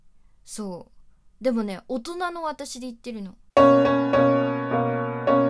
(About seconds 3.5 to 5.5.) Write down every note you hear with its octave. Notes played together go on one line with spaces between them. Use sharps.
B2 A#3 C#4 C#5
C#4 C#5
B2 A#3 C#4 C#5
B2 A#3
B2 A#3 C#4 C#5